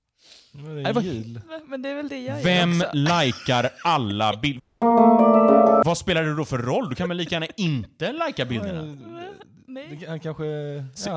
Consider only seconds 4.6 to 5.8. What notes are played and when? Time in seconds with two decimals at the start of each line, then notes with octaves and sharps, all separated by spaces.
4.82 A#3
4.97 A3
5.19 D5
5.34 E5
5.48 C#3
5.66 A4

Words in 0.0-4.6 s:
Det var-. Men- det är väl det jag Vem gör också. likar alla bilder?